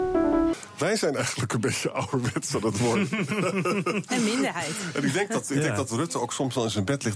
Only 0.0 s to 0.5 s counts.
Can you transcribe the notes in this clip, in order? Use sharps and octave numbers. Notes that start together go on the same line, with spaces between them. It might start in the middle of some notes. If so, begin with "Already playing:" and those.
Already playing: F#4
E4
D4
E4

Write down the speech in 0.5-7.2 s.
Wij zijn eigenlijk een beetje ouderwets aan het worden. Een minderheid. En ik denk dat, ik denk dat Rutte ook soms wel in zijn bed ligt